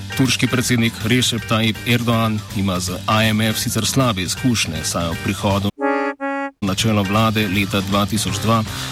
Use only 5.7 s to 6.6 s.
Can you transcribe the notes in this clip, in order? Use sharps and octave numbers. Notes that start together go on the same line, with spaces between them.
C#4 D4 G#4
C#4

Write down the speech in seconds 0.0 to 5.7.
Turški predsednik Recep Tayyip Erdoğan ima z IMF sicer slabe izkušnje, saj je v prihodu